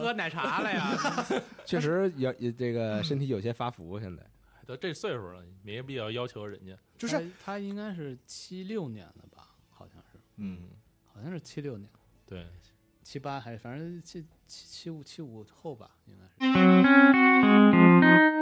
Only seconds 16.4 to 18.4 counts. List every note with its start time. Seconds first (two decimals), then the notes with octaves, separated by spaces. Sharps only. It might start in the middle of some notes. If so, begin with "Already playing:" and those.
Already playing: C4
16.55 F#3
16.84 C#4
17.14 F#4
17.43 G#3
17.73 F3
18.02 D#4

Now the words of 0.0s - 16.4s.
喝奶茶了呀。确实有也这个身体有些发福，现在都这岁数了，没必要要求人家。就是他他应该是七六年的吧？好像是，嗯，好像是七六年，对，七八还是反正七七七五七五后吧，应该是。